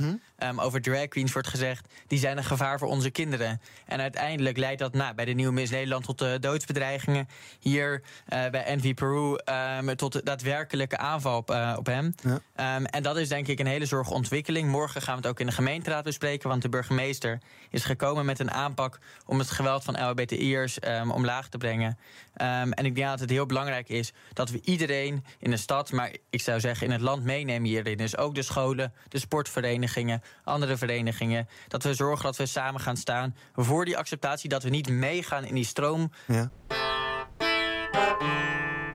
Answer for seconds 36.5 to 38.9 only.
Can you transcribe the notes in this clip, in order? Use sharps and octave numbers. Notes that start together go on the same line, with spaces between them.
C3 A3
A3 E4
G3 G#3 C4
D3 E3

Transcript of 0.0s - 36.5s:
Mm -hmm. over drag queens wordt gezegd, die zijn een gevaar voor onze kinderen. En uiteindelijk leidt dat nou, bij de nieuwe Miss Nederland tot uh, doodsbedreigingen. Hier bij Envy Peru um, tot de daadwerkelijke aanval op, op hem. Ja. Um, en dat is denk ik een hele zorge ontwikkeling. Morgen gaan we het ook in de gemeenteraad bespreken. Want de burgemeester is gekomen met een aanpak om het geweld van LHBTI'ers um, omlaag te brengen. en ik denk dat het heel belangrijk is dat we iedereen in de stad, maar ik zou zeggen in het land meenemen hierin. Dus ook de scholen, de sportverenigingen, andere verenigingen. Dat we zorgen dat we samen gaan staan voor die acceptatie dat we niet meegaan in die stroom ja.